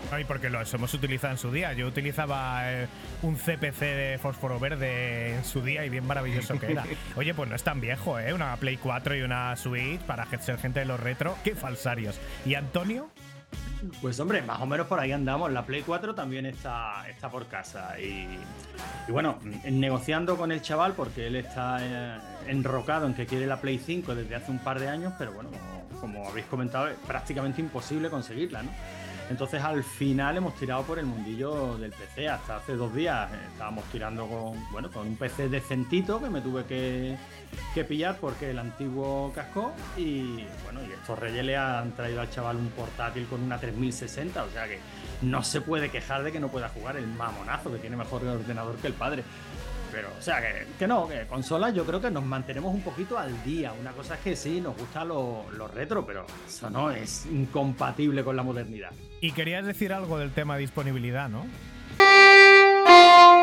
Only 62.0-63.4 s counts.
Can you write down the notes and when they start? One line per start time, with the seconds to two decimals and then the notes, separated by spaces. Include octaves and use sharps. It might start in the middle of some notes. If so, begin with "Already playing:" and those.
Already playing: G4
62.86 F4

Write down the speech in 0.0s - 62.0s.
Ay, porque los hemos utilizado en su día. Yo utilizaba eh, un CPC de fósforo verde en su día y bien maravilloso que era. Oye, pues no es tan viejo, ¿eh? Una Play 4 y una Switch para ser gente de los retro. ¡Qué falsarios! ¿Y Antonio? Pues hombre, más o menos por ahí andamos. La Play 4 también está, está por casa. Y, bueno, negociando con el chaval, porque él está eh, enrocado en que quiere la Play 5 desde hace un par de años, pero bueno, como, como habéis comentado, es prácticamente imposible conseguirla, ¿no? Entonces al final hemos tirado por el mundillo del PC. Hasta hace dos días eh, estábamos tirando con, bueno, con un PC decentito que me tuve que, que pillar porque el antiguo cascó. Y bueno, y estos reyes le han traído al chaval un portátil con una 3060. O sea que no se puede quejar de que no pueda jugar el mamonazo que tiene mejor ordenador que el padre. Pero, o sea, que, que no, que consolas yo creo que nos mantenemos un poquito al día. Una cosa es que sí, nos gusta lo, lo retro, pero eso no es incompatible con la modernidad. Y querías decir algo del tema disponibilidad, ¿no?